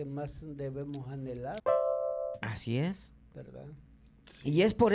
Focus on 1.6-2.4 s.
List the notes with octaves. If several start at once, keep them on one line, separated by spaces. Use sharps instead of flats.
C5 D5 E5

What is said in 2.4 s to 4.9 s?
Así es. ¿Verdad? Y es por